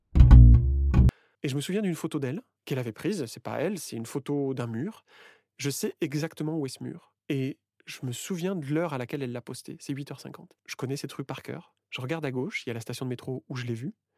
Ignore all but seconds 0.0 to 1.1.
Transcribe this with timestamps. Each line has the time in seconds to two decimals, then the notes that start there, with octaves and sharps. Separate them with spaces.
0.15 B1 C#3
0.31 A#1
0.54 C#2
0.94 D#1 B1